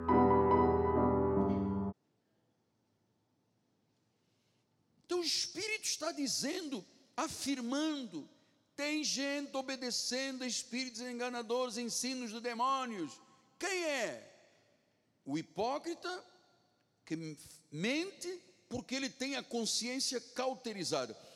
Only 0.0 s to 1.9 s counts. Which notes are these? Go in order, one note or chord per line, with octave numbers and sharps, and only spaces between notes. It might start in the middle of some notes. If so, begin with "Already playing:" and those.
Already playing: E2
B2 G3 B3 D4 B5
B5
E2 B5
B2 G3 B3 D4
G2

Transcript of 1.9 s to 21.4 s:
Então o Espírito está dizendo, afirmando, tem gente obedecendo a espíritos enganadores, ensinos de demônios. Quem é? O hipócrita que mente porque ele tem a consciência cauterizada.